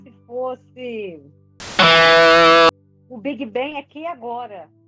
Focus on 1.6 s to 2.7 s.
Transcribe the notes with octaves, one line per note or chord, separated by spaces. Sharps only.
F#3
E3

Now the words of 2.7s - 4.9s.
o Big Bang aqui e agora,